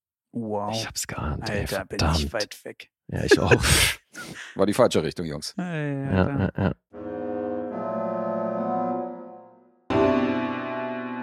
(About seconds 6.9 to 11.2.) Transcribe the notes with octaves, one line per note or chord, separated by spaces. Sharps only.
E2 G#2
A#2 F3 F#3 A3
B3
B2 C4 D4 E4 G4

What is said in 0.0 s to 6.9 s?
Wow. Ich hab's geahnt, ey, Alter, bin verdammt. ich weit weg. Ja, ich auch. War die falsche Richtung, Jungs. Ja, ja, ja.